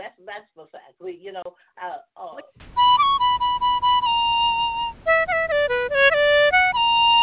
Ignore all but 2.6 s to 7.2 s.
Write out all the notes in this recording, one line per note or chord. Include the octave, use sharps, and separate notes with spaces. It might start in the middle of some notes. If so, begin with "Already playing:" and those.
B5
D6
C#6
B5
B5
B5
B5
B5
A#5
E5
F#5
E5
E5
D5
B4
D5
C#5
E5
D5
F#5
B5
A#5